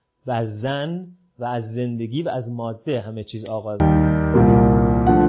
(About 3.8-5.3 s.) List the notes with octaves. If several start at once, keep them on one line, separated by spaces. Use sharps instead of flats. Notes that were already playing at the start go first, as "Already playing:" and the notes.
Already playing: D#2 D#3 G3 G5
C2 A#2 G3 A#3
D3 F3 A3 F#5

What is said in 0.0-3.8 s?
و از زن و از زندگی و از ماده همه چیز آغاز